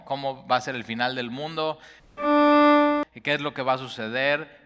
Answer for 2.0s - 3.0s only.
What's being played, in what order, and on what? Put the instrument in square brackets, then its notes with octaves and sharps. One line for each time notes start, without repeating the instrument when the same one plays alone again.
[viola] D4